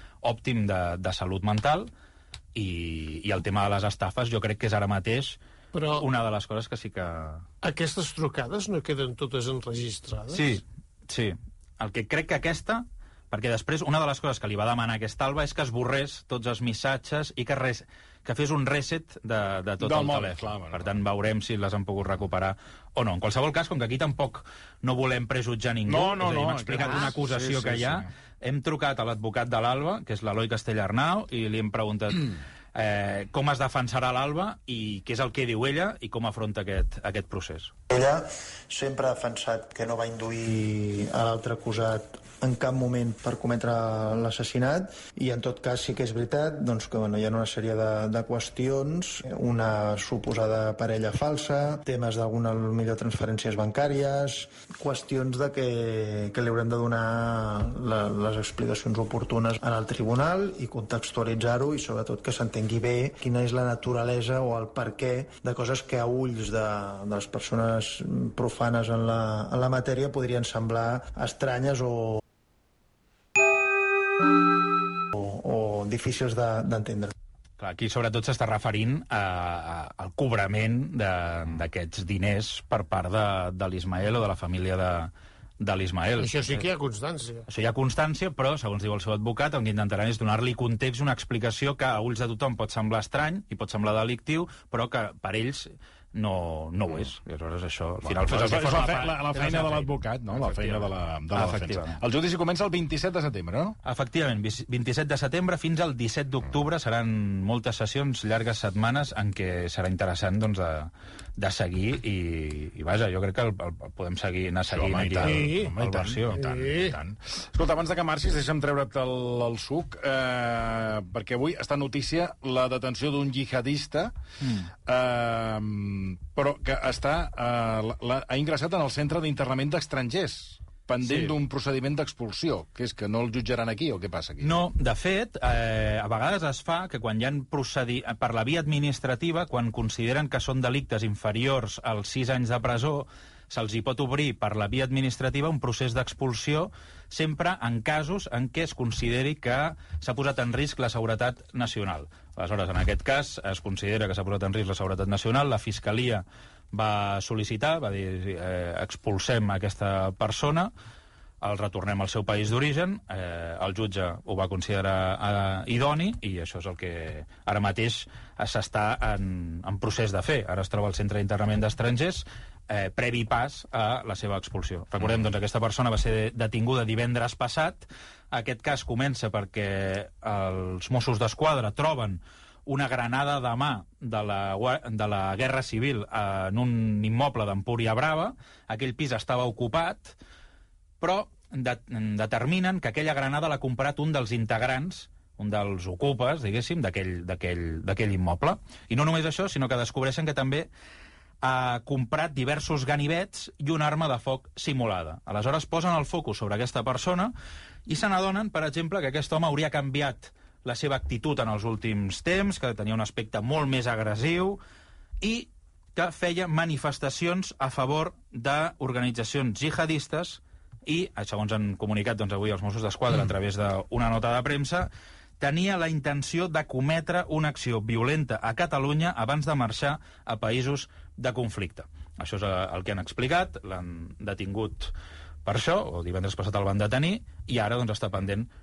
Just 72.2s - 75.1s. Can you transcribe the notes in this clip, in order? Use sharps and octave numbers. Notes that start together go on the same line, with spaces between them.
G4 E5 G#5 D#6 D#7
F3 D4 E6